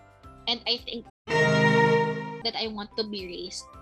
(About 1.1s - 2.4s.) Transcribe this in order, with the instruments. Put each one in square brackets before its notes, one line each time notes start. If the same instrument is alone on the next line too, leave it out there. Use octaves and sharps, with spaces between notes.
[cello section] C3 D#3 G#3 A#4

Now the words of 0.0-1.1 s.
And I think